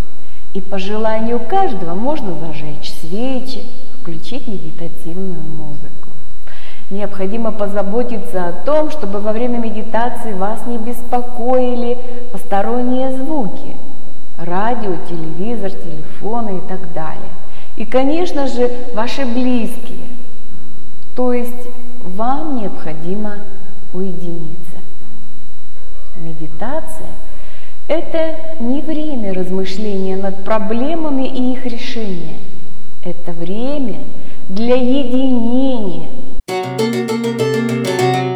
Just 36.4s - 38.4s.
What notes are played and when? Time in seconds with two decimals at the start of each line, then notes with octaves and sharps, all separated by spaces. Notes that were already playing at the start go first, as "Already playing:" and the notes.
36.48 F#3 F#4
36.63 C3
36.79 A#3 A4
36.93 C3 F#4
37.08 A#3 A4
37.24 C3 A#4
37.39 C3 A4
37.54 A#3
37.69 C3
37.85 F#3 A4
37.99 C3 F#4
38.14 F#3